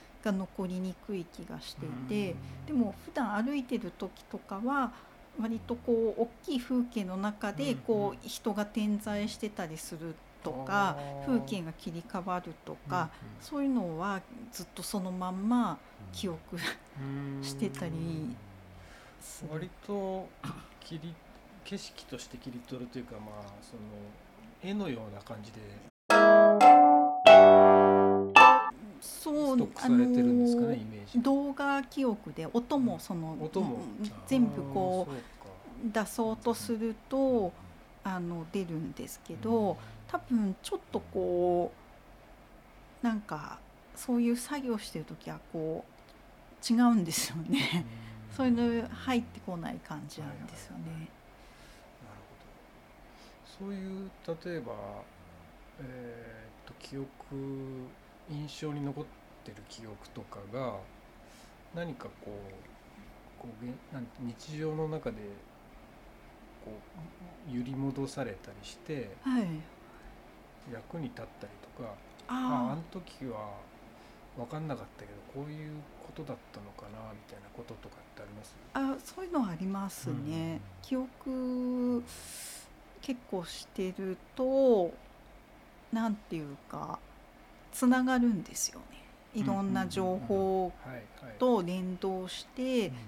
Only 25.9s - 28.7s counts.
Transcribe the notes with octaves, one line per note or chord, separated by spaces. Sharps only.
G#3 A#3 E4
D3 C4 D4 F#5
G2 F#4 E5 G5 G#5
C4 A4 A5 B5 D6